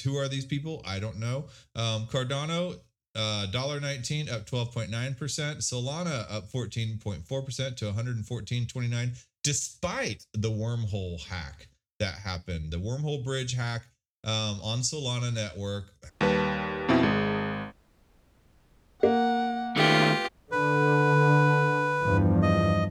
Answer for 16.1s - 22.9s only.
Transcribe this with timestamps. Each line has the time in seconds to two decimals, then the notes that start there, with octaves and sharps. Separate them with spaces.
16.21 D#2 G3 B4 A5
16.88 F2 B2 C4 E4
17.03 G#1 G#3 G#4
19.03 A#3 F#5
19.76 D#3 A3 F4 G4 B4
20.52 D3 B4
22.02 E2 G2 F3
22.42 D#5